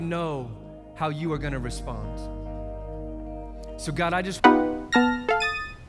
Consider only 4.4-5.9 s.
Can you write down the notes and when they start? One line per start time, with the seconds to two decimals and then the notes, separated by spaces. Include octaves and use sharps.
4.44 B3 D#4 F4 G4 B4 F#5
4.93 B3 A5 F6 A#6
5.29 A4 F5
5.40 D#6 A6 D#7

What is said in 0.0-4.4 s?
know how you are going to respond. So, God, I just